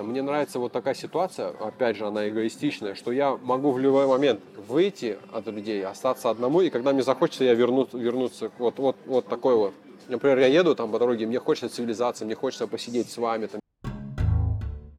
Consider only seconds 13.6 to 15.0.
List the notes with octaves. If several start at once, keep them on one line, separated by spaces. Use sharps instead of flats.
C#3 G#3
G#1 D#2
D2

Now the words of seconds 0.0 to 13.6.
Мне нравится вот такая ситуация, опять же, она эгоистичная, что я могу в любой момент выйти от людей, остаться одному, и когда мне захочется, я верну, вернуться вот, вот, вот такой вот. Например, я еду там по дороге, мне хочется цивилизации, мне хочется посидеть с вами, там,